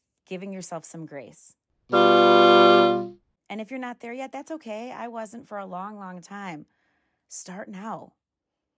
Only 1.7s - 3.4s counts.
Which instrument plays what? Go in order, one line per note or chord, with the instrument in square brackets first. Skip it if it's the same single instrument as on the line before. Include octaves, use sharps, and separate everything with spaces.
[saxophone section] B2 G3 F4